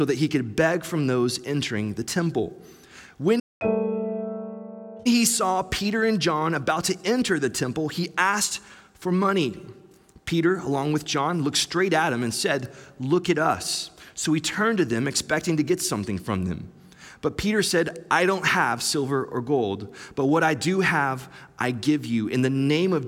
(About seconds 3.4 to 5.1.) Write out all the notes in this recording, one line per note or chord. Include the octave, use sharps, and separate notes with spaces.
G3 A3 A#4 E5 D#7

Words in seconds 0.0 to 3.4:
that he could beg from those entering the temple. When